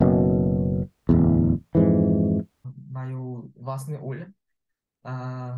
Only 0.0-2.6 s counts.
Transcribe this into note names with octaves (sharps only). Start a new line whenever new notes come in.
F#1 F#2 B2
D1 G1 E2
F2 G#2 E3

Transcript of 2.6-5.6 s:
majú vlastný uľ a